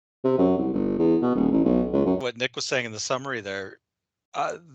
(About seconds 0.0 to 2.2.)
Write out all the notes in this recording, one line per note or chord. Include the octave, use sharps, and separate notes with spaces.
C3
F#2
C2
G1
E2
B2
D#1
A1
B1
C#2
F#2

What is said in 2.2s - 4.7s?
what Nick was saying in the summary there. Uh,